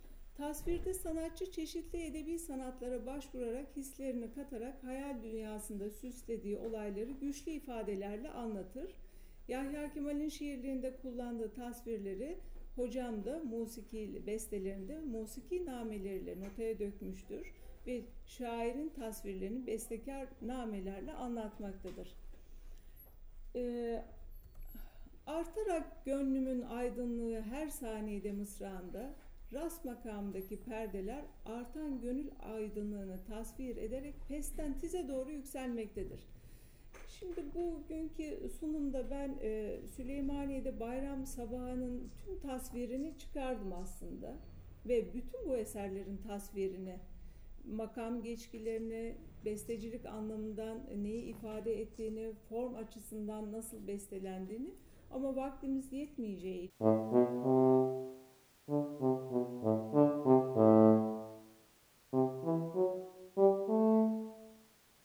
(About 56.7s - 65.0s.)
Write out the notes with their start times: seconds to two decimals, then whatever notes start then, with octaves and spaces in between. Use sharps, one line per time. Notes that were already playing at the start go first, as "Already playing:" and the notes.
56.81 A2
57.12 B2
57.44 C3
58.69 D3
59.01 C3
59.31 B2
59.62 A2
59.94 D3
60.25 C3
60.56 A2
62.13 C3
62.44 E3
62.75 F#3
63.37 G3
63.69 A3